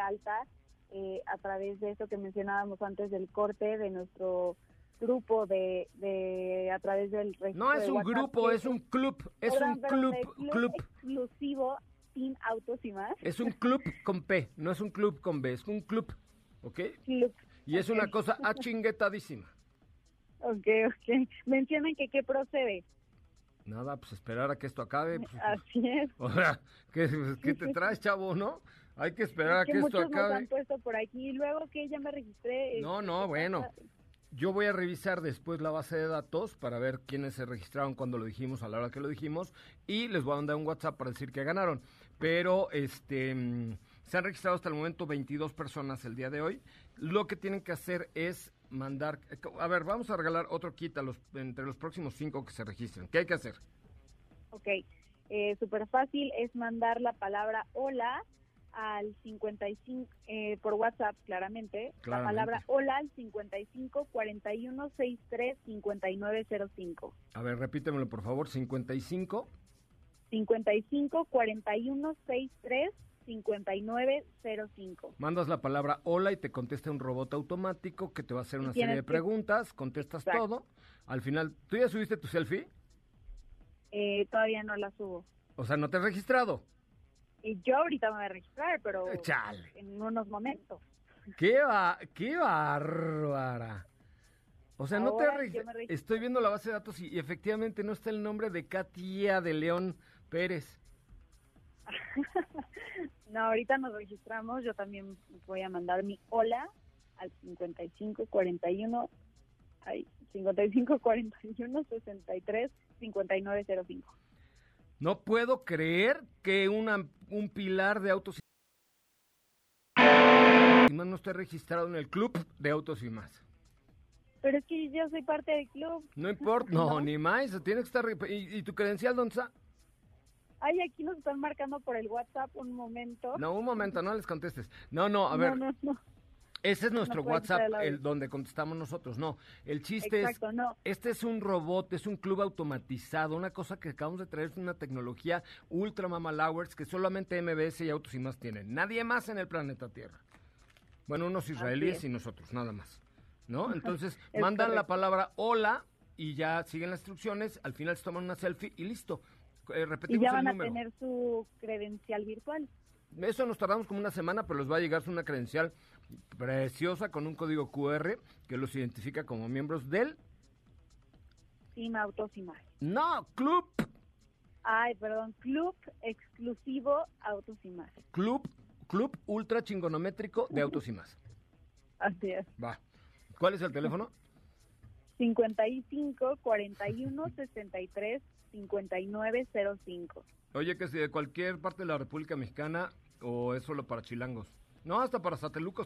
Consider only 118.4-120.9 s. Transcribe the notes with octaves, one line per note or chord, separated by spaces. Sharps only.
B3 C4 F4 A4 D5 F#5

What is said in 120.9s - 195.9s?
y Más no esté registrado en el club de Autos y Más. Pero es que yo soy parte del club. No importa, no, No. ni más, tiene que estar... ¿Y, y tu credencial dónde está? Ay, aquí nos están marcando por el WhatsApp un momento. No, un momento, no les contestes. No, no, a No, ver, no, no. Ese es nuestro WhatsApp, el el donde contestamos nosotros. No, el chiste Exacto, es, no. este es un robot, es un club automatizado, una cosa que acabamos de traer, es una tecnología ultra mamalowers que solamente MBS y Autos y Más tienen. Nadie más en el planeta Tierra. Bueno, unos israelíes es. y nosotros, nada más. ¿No? Entonces, Es mandan la palabra hola y ya siguen las instrucciones, al final se toman una selfie y listo. Eh, Y repetimos ya el van a número. tener su credencial virtual. Eso nos tardamos como una semana, pero les va a llegar una credencial preciosa con un código QR que los identifica como miembros del Sin autos y más. No Club. Ay, perdón, club exclusivo autos y más. Club Club Ultra Chingonométrico de Autos y Más. Así es. Va. ¿Cuál es el teléfono? 55 41 63 5905. Oye, que si de cualquier parte de la República Mexicana o es solo para chilangos. No, hasta para satelucos